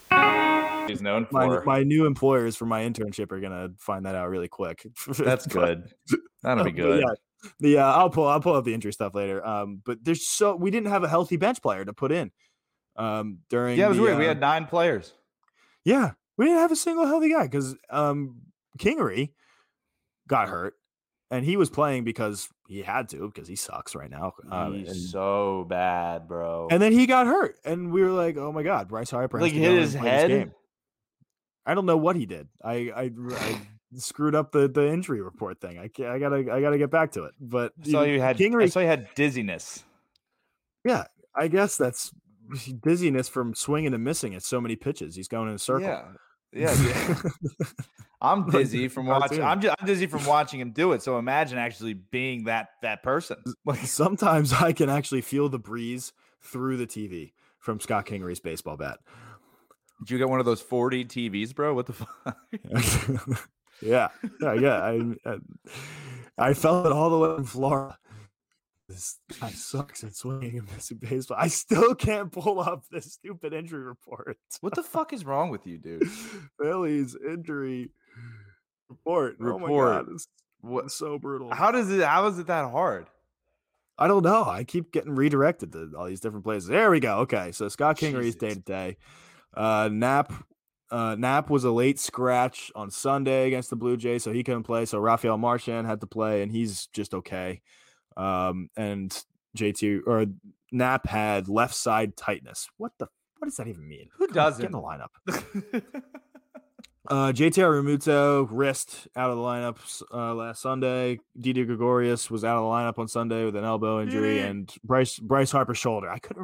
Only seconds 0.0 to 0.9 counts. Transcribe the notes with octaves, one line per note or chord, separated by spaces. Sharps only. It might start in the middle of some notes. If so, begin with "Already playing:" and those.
F#4
C#4
G#4
D#4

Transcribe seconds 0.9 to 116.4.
he's known for. My, my, new employers for my internship are gonna find that out really quick. That's good. That'll be good. yeah, the uh, I'll pull I'll pull up the injury stuff later. Um, but there's so we didn't have a healthy bench player to put in. Um, during yeah, it was the, weird. Uh, we had nine players. Yeah, we didn't have a single healthy guy because um Kingery got hurt and he was playing because he had to because he sucks right now. Um, He's and, so bad, bro. And then he got hurt, and we were like, "Oh my god, Bryce Harper!" Like hit his head. I don't know what he did. I I, I screwed up the, the injury report thing. I I gotta I gotta get back to it. But so you had Kingery, I saw you had dizziness. Yeah, I guess that's dizziness from swinging and missing at so many pitches. He's going in a circle. Yeah. Yeah, yeah. I'm dizzy from watching. I'm just, I'm dizzy from watching him do it. So imagine actually being that that person. Like sometimes I can actually feel the breeze through the TV from Scott Kingery's baseball bat. Did you get one of those 40 TVs, bro? What the fuck? yeah, yeah, yeah. I, I, felt it all the way in Florida this guy sucks at swinging and missing baseball. I still can't pull up this stupid injury report. What the fuck is wrong with you, dude? Phillies injury report. Report. Oh my God, what so brutal. How does it? How is it that hard? I don't know. I keep getting redirected to all these different places. There we go. Okay, so Scott Kingery's day to day. Uh, Knapp uh, Knapp was a late scratch on Sunday against the Blue Jays, so he couldn't play. So Rafael Marchan had to play, and he's just okay. Um, and JT or Knapp had left side tightness. What the what does that even mean? Who does Get in the lineup. Uh, JTR Realmuto wrist out of the lineup uh, last Sunday. Didi Gregorius was out of the lineup on Sunday with an elbow injury, mm. and Bryce Bryce Harper shoulder. I couldn't